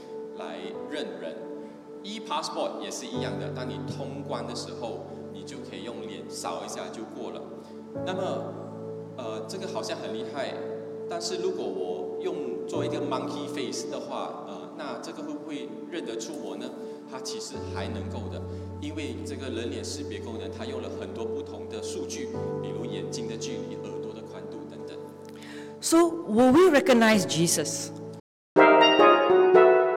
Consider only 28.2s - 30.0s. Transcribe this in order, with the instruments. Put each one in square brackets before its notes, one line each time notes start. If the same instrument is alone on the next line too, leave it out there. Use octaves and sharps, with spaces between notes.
[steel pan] D#4 G4 A#4 C5 E5 F5
A#5
F4 G#4 C#5 D#5
F#4
F#4 A4 B4 E5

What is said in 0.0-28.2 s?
来认人。E-passport 也是一样的，当你通关的时候，你就可以用脸扫一下就过了。那么，呃，这个好像很厉害，但是如果我用做一个 monkey face 的话，呃，那这个会不会认得出我呢？它其实还能够的，因为这个人脸识别功能，它用了很多不同的数据，比如眼睛的距离、耳朵的宽度等等。So, will we recognize Jesus?